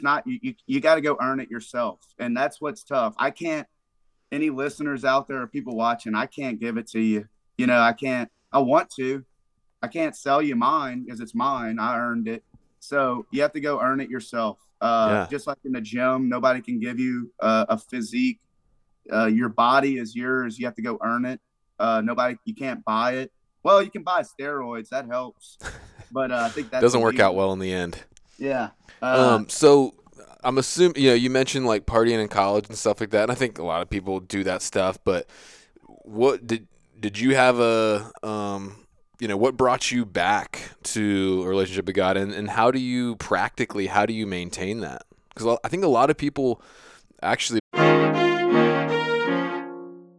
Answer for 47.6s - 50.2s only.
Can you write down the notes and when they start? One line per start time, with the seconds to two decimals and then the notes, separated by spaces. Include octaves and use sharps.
47.75 D#3 G#3 C#4 F4
48.14 F4
48.51 D#3 A#3 C#4
48.89 A#4
49.26 F3 C#4